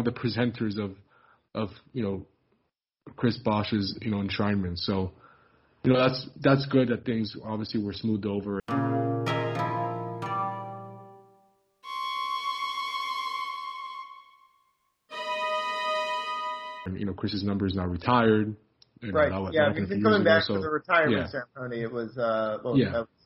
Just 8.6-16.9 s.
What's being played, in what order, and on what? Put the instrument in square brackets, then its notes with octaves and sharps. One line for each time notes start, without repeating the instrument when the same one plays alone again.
[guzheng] A#2 C#3
A#4 D#5 E5 G#5 A#5 C6
F3 E4
G3 D5
[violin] C6 C#6
[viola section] D#5 B5